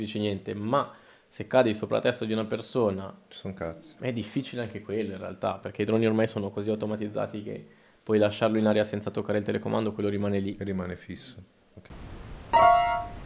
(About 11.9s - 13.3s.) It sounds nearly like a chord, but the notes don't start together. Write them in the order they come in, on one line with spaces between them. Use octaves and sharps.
A#5 E5 C#6 F5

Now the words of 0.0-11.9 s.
dice niente, ma se cadi sopra la testa di una persona sono cazzi. È difficile anche quello in realtà, perché i droni ormai sono così automatizzati che puoi lasciarlo in aria senza toccare il telecomando, quello rimane lì. Rimane fisso. Ok,